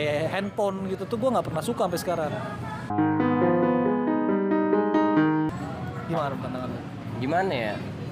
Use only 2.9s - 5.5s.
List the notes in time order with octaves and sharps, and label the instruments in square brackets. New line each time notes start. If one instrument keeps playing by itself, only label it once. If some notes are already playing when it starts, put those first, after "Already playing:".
Already playing: [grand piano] G#2
D#3
B3
F3
B3
G#3
D#4
G3
D#4
G#3
D#4
D#3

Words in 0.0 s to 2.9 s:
handphone gitu tuh gue nggak pernah suka sampai sekarang.